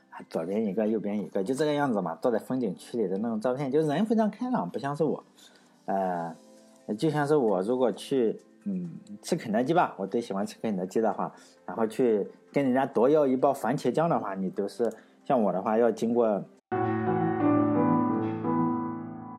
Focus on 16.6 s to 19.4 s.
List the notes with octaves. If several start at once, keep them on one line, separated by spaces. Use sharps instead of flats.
A2 F#4
E3 F#4
A2 D4
E3 B3
A2 A3
E3 B3